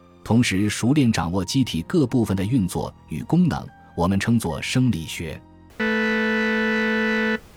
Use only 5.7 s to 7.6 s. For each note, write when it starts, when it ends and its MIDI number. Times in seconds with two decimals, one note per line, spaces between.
5.80 7.35 57
5.80 7.35 71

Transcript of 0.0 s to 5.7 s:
同时，熟练掌握机体各部分的运作与功能，我们称作生理学。